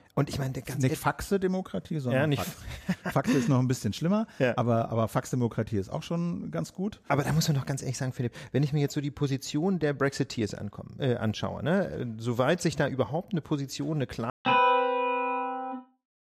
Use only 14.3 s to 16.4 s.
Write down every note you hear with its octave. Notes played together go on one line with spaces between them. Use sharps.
C4 B4